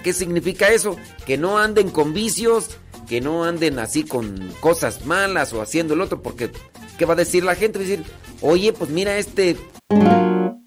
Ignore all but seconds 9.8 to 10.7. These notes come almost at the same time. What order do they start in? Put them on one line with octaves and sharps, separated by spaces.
G#3 D4 F#3 F4 A#3